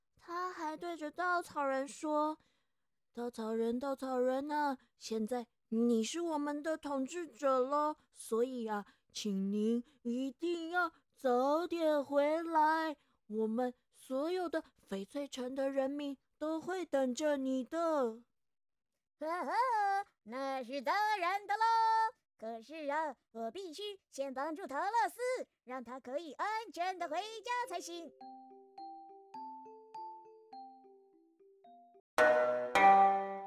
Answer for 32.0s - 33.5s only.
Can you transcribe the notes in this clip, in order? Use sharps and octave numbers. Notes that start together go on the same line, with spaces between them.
B2
G3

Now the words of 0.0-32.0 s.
他还对着稻草人说：“稻草人，稻草人啊，现在你是我们的统治者了，所以啊，请您一定要早点回来。我们所有的翡翠城的人民。”都会等着你的，呵呵，那是当然的喽。可是啊，我必须先帮助陶乐斯，让他可以安全的回家才行。